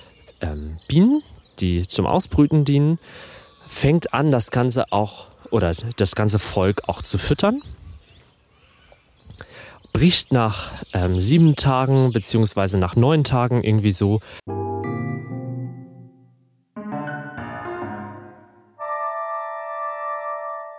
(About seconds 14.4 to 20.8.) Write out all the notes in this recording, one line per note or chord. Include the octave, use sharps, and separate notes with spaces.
G2 B3 E4 G4 A#4 G#5
A#2 D3 A#3 C4 D6 B6
B2 F3 C4
G#3
D3
F#6
A#1
F4
G#2
D5 E5 A5 A#5 D6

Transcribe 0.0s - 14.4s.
ähm, Bienen, die zum Ausbrüten dienen, fängt an, das Ganze auch oder das ganze Volk auch zu füttern. Bricht nach ähm, sieben Tagen beziehungsweise nach neun Tagen irgendwie so